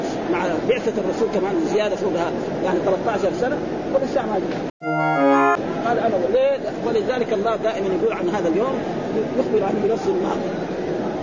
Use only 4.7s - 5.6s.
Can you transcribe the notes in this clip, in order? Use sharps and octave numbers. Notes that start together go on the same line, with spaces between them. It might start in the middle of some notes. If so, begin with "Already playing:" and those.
D#3 F5
C#5
C#3 G#4
F4